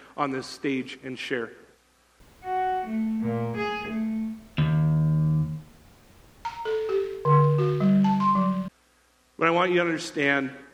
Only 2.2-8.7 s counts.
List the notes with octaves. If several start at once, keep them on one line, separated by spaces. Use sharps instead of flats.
F#4
A3
A#2
G#4
A3
D#2
A#5
A4
G4
D3
F#4
G3
A5
C6
F#3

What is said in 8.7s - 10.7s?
But I want you to understand